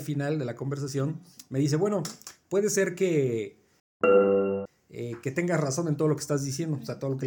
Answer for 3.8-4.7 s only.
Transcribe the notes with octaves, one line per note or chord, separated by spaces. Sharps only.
G2 B4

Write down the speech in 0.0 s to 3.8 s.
final de la conversación, me dice, bueno, puede ser que